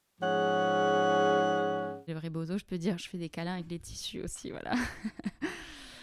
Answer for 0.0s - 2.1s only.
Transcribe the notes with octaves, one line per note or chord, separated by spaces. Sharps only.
G#2 F3 C#4 G#4 F#5